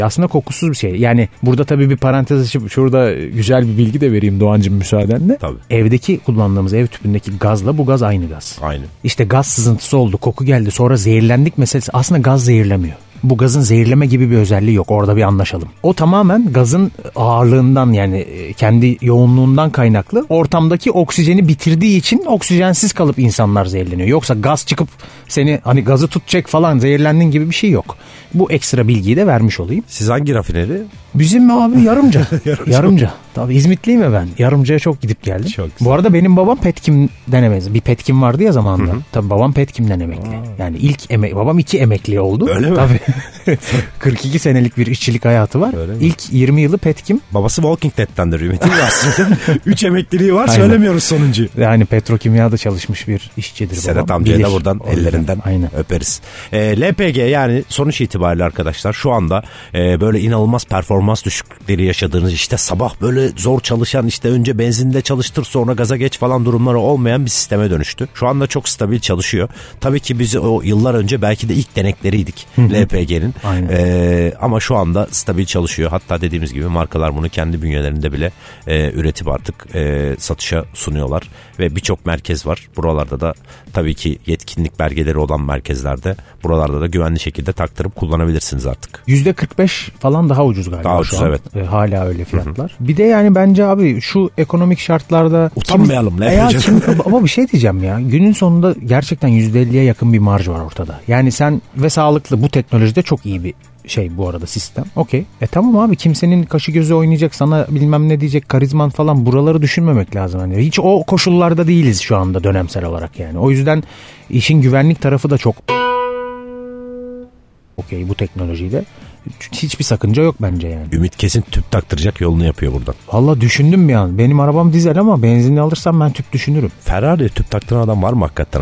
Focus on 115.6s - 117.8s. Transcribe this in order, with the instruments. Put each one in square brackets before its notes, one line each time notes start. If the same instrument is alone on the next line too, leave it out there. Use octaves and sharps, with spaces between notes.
[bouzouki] B3 B4